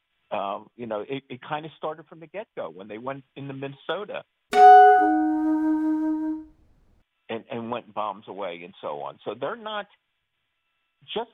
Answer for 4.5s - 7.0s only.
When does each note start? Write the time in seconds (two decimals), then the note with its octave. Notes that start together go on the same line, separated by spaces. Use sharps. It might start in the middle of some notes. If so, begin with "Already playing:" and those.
4.53 G#4 F#5
5.00 D#4